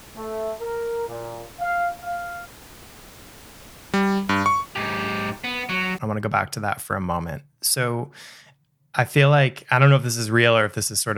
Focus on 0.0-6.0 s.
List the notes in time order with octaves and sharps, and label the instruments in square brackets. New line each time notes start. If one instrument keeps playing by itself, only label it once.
[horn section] A3
A#4
A#2
F5
F5
[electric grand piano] G3
G2
C#6
[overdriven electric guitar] G#2 G4
B3
F#3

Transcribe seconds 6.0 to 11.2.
I want to go back to that for a moment. So I feel like I don't know if this is real or if this is sort